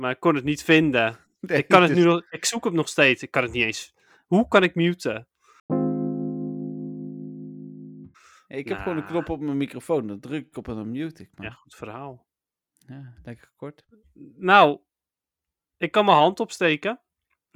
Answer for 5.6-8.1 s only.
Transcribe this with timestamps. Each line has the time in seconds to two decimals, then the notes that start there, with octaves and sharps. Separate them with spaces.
5.70 D#3 G#3 C4 F4